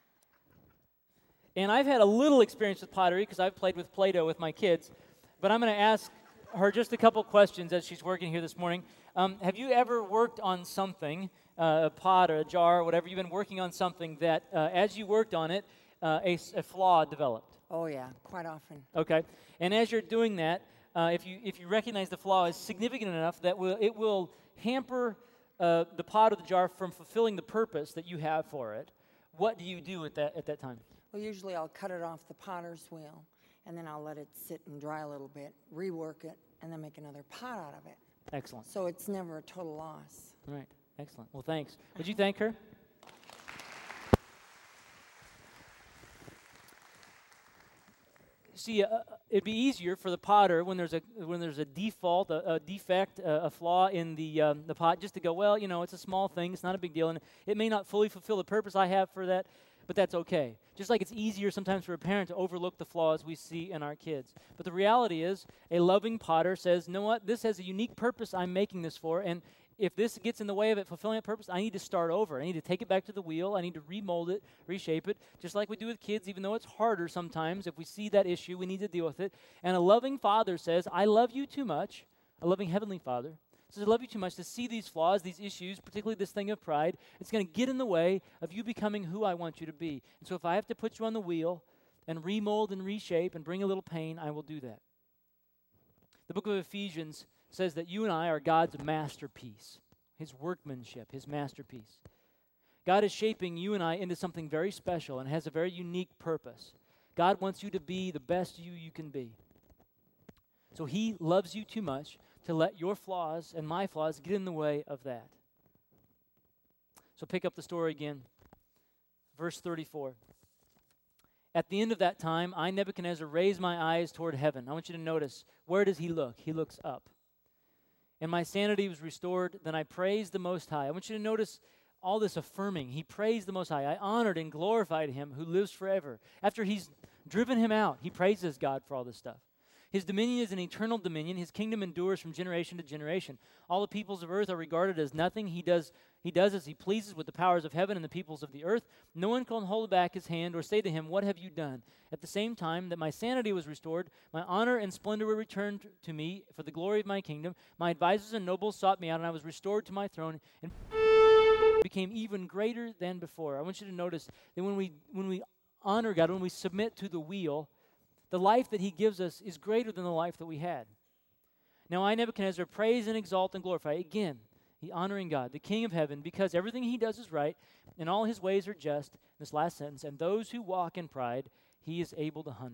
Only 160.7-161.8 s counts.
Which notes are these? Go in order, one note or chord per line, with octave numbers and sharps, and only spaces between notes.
A4